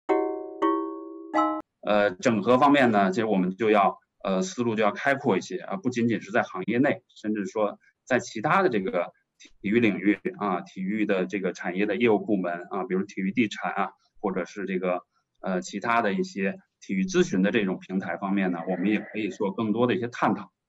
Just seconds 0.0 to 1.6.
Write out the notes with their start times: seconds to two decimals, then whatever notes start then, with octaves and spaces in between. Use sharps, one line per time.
0.09 E4 F#4 G4 C#5 D#5 F#5
0.62 E4 F4 G4 C#5 C#6
1.34 D#4 D#5 F5 G#5 C6 E6